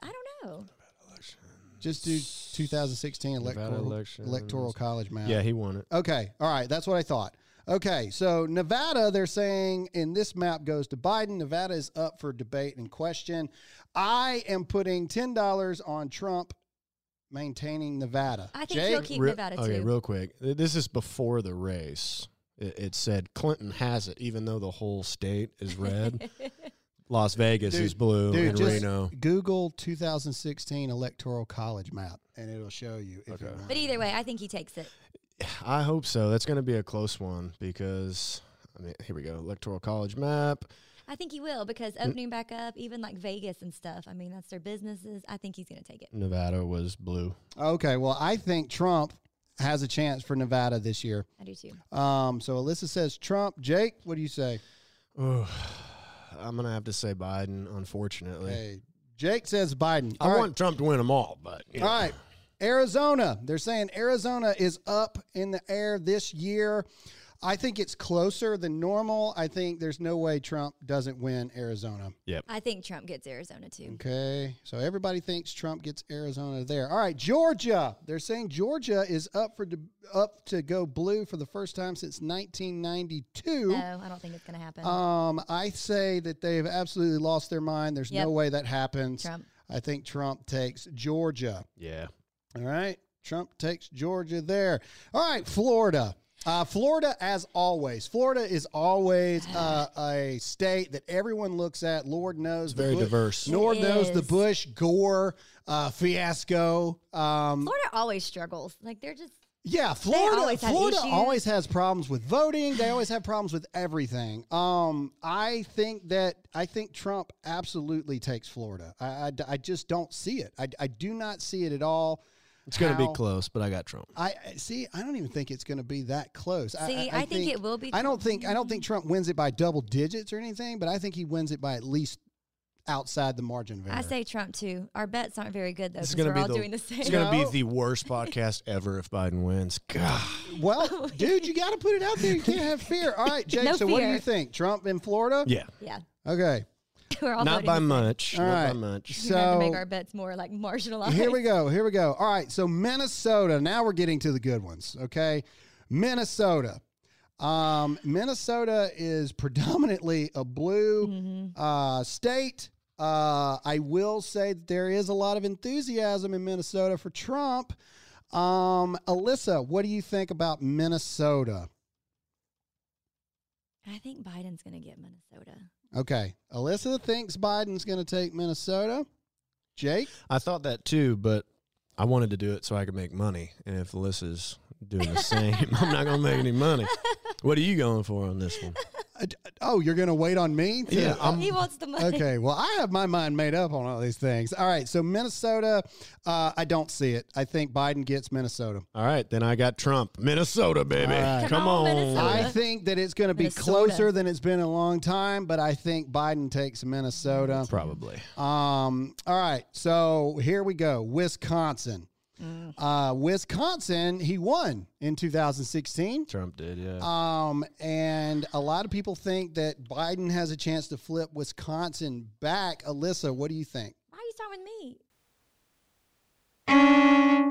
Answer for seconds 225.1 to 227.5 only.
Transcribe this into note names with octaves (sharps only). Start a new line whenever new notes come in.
C#4 D4